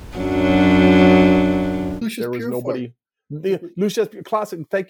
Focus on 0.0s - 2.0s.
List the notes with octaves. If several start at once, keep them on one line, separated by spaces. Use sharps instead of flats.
F#2 F#3 D4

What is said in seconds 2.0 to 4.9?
there was nobody. The, Lucius classic. Thank